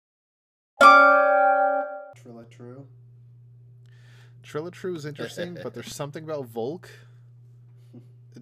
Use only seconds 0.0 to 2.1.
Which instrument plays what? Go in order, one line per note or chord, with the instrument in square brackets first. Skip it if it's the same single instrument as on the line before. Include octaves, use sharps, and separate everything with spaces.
[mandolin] C#4 D6 [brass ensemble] D5 G5